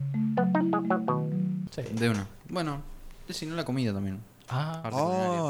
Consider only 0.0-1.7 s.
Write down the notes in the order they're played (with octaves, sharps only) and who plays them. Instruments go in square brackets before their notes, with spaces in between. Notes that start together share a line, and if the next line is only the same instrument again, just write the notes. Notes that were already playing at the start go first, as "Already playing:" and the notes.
Already playing: [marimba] C#3
A3
[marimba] F#3 [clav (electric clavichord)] B3
[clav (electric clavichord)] D#4
[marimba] E4
[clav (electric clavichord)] G#3
[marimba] A3
[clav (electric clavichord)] F#3
[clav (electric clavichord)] B2 [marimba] D#3
[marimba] F#3